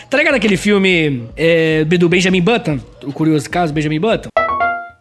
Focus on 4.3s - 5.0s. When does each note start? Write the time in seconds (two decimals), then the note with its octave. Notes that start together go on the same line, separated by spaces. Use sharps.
4.37 E5
4.48 C#6
4.60 F5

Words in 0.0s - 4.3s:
Tá ligado aquele filme é, do Benjamin Button? O curioso caso Benjamin Button?